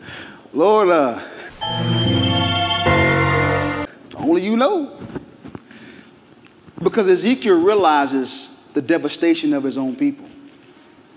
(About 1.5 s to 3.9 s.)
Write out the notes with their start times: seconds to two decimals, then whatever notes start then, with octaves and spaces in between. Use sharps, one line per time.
1.61 A#2 E3 F3 E5 G#5 A5 G7
2.05 G2 C4 F5 A5 C#6
2.86 F#1 C#3 E4 A#4 F6 C7
3.28 D4 D#6 A6 A#6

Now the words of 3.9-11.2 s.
only you know. Because Ezekiel realizes the devastation of his own people.